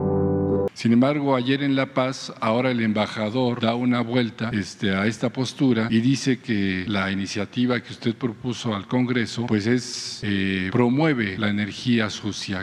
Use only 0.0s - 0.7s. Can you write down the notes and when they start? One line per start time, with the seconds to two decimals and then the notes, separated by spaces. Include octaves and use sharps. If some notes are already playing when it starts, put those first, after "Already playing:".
Already playing: F#2 D3 G3 B3 D4
0.49 G3 B3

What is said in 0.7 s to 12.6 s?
Sin embargo, ayer en La Paz, ahora el embajador da una vuelta este, a esta postura y dice que la iniciativa que usted propuso al Congreso, pues es eh, promueve la energía sucia.